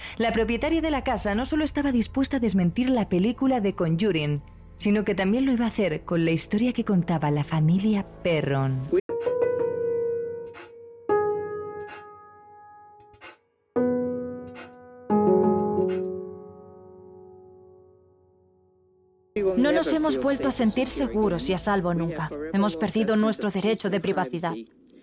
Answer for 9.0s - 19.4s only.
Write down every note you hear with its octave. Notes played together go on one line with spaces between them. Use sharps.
A#4
B4
B4
A#4
G#4
B3
G#3
F#3
G#3
F#3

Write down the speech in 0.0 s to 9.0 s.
La propietaria de la casa no solo estaba dispuesta a desmentir la película de Conjuring, sino que también lo iba a hacer con la historia que contaba la familia Perron.